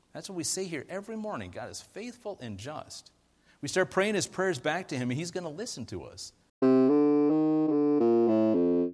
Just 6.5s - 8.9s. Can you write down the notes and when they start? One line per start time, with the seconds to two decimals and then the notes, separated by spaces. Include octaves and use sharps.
6.62 C3
6.89 D3
7.30 D#3
7.67 D#3
7.72 D3
8.00 A#2
8.28 A2
8.54 F2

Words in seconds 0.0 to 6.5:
That's what we say here every morning. God is faithful and just. We start praying his prayers back to him, and he's going to listen to us,